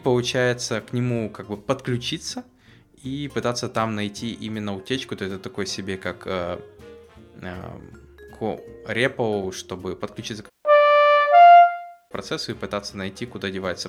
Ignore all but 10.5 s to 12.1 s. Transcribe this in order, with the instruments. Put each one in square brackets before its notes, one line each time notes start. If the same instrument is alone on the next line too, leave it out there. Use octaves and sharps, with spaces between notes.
[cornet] D5
F5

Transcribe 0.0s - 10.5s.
получается, к нему как бы подключиться и пытаться там найти именно утечку. То это такой себе как э, э, репо, чтобы подключиться к